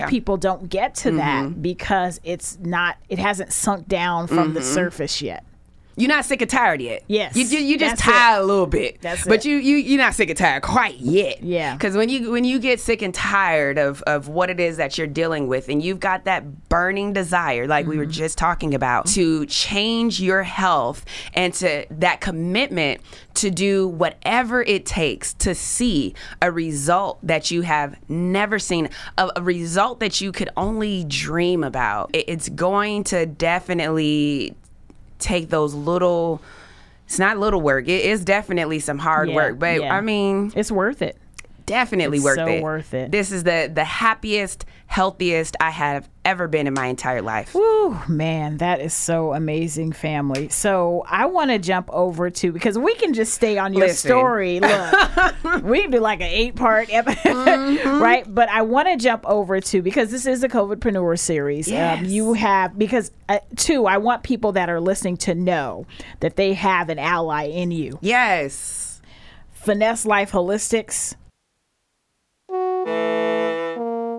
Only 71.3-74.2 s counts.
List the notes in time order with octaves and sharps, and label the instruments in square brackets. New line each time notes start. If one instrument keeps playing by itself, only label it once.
[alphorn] F#4
[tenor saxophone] E3 [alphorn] A3
[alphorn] A#3